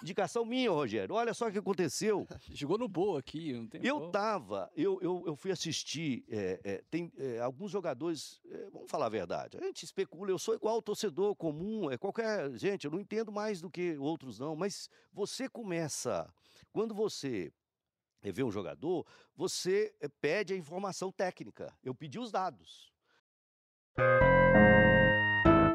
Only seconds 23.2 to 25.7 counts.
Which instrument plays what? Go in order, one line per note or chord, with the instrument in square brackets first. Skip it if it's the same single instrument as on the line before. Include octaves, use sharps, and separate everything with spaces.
[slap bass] B2 [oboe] G#4 [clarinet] C5
[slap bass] F1 [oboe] B5
[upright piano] G#2 [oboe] A#5
[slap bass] G#1 E2 G2 [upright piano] E4 [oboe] A4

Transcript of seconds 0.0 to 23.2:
Indicação minha, Rogério. Olha só o que aconteceu. Jogou no boa aqui, não tem Eu tava, eu, eu, eu fui assistir, é, é, tem é, alguns jogadores, é, vamos falar a verdade, a gente especula, eu sou igual ao torcedor comum, é qualquer, gente, eu não entendo mais do que outros não, mas você começa, quando você é, vê um jogador, você é, pede a informação técnica, eu pedi os dados,